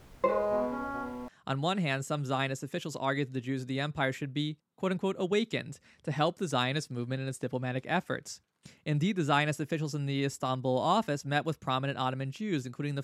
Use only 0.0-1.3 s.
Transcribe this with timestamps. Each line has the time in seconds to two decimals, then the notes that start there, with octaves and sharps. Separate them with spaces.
0.24 C5
0.28 G#3 B4
0.50 B2
0.71 C#4
0.93 B2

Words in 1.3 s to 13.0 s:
On one hand, some Zionist officials argued that the Jews of the empire should be, quote unquote, awakened to help the Zionist movement in its diplomatic efforts. Indeed, the Zionist officials in the Istanbul office met with prominent Ottoman Jews, including the